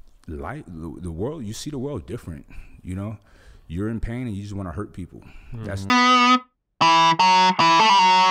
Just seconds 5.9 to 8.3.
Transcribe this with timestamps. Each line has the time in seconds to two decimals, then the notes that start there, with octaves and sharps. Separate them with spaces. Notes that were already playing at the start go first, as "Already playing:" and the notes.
Already playing: B3
6.82 E3
7.20 F#3
7.60 E3
7.79 A3
7.89 G3
7.99 F#3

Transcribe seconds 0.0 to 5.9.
life, the the world, you see the world different. You know, you're in pain and you just want to hurt people. That's mm-hmm.